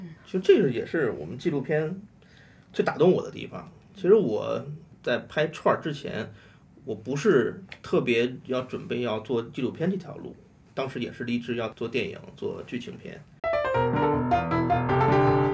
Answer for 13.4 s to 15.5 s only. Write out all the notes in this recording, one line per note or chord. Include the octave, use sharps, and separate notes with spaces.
E5
D5
C5
E1 A#4
D3 A#4
A4
E1
E2 F4
E1 E4
E1 F4
F1 G4
A4
D3 G4
F1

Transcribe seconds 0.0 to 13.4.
其实这个也是我们纪录片最打动我的地方。其实我在拍串儿之前，我不是特别要准备要做纪录片这条路。当时也是立志要做电影、做剧情片，